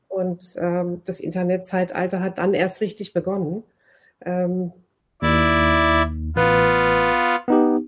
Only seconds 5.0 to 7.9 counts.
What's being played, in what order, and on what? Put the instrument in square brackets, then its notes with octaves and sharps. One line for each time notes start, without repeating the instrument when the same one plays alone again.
[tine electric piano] D#2 [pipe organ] E4 D5
[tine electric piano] A1 B4 [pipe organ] B3 F4
[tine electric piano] B3 D#4 G4